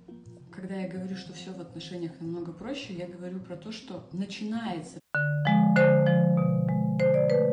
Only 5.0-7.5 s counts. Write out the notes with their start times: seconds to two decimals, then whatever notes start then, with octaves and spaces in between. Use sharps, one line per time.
5.15 D3
5.45 F3 G#3
5.76 D3 C5
6.07 F3 G#3
6.37 B2
6.69 G#3
7.00 D3 C5
7.14 D5
7.30 A3 B4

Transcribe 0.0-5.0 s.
Когда я говорю, что все в отношениях намного проще, я говорю про то, что начинается